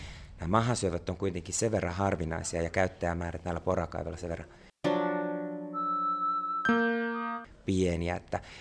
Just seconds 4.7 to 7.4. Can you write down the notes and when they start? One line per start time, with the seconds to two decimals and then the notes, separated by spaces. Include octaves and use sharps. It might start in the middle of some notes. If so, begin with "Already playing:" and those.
4.84 F3 F#3 D4
5.74 E6
6.65 A#3 G6
7.14 D#6